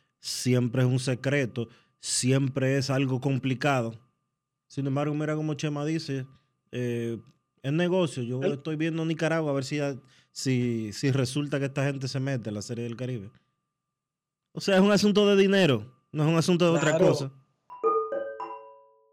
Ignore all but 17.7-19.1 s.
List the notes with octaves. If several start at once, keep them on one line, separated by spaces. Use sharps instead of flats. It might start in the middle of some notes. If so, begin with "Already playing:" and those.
Already playing: B5
A4
C#5
B5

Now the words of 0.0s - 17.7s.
siempre es un secreto, siempre es algo complicado. Sin embargo, mira como Chema dice, eh, es negocio. Yo estoy viendo Nicaragua a ver si, si, si resulta que esta gente se mete en la Serie del Caribe. O sea, es un asunto de dinero, no es un asunto de otra cosa.